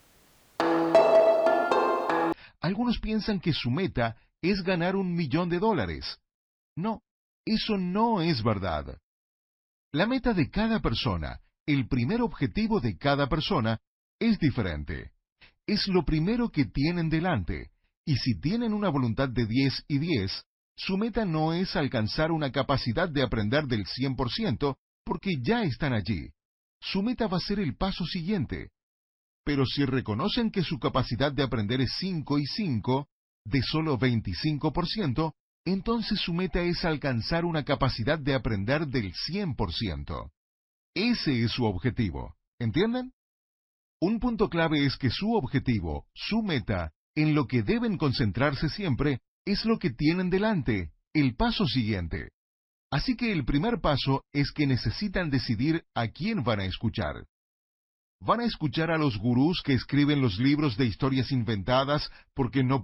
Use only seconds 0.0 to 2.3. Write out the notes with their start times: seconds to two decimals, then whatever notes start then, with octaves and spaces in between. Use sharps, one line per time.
0.60 E3
0.95 E5
1.15 E5
1.46 F4
1.71 C5
2.10 E3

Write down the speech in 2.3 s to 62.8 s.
Algunos piensan que su meta es ganar un millón de dólares. No, eso no es verdad. La meta de cada persona, el primer objetivo de cada persona, es diferente. Es lo primero que tienen delante, y si tienen una voluntad de 10 y 10, su meta no es alcanzar una capacidad de aprender del 100%, porque ya están allí. Su meta va a ser el paso siguiente. Pero si reconocen que su capacidad de aprender es 5 y 5, de solo 25%, entonces su meta es alcanzar una capacidad de aprender del 100%. Ese es su objetivo. ¿Entienden? Un punto clave es que su objetivo, su meta, en lo que deben concentrarse siempre, es lo que tienen delante, el paso siguiente. Así que el primer paso es que necesitan decidir a quién van a escuchar. ¿Van a escuchar a los gurús que escriben los libros de historias inventadas porque no